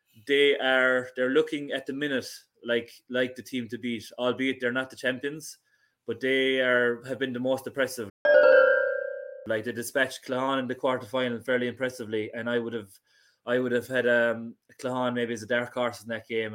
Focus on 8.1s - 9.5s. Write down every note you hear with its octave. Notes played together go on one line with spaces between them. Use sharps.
D5
C5
B4
C#5